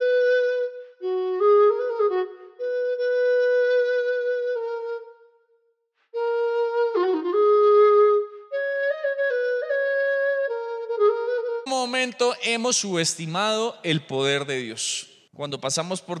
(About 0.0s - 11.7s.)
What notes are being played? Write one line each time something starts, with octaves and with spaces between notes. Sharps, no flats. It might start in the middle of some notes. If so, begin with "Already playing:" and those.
Already playing: B4
F#4
G#4
A#4
B4
A#4
G#4
F#4
B4
B4
A#4
A#4
F4
F#4
D#4
F4
G#4
C#5
D#5
C#5
C#5
B4
D#5
C#5
A#4
A#4
G#4
A#4
B4
A#4
B4
A#4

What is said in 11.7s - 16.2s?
momento hemos subestimado el poder de Dios. Cuando pasamos por